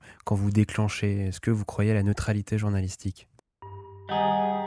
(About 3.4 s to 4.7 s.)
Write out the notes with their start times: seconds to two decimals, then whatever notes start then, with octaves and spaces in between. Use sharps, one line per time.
3.62 G2
4.09 D#3 G3 G#4 D#5 F#5 A#5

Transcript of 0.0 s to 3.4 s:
quand vous déclenchez? Est-ce que vous croyez à la neutralité journalistique?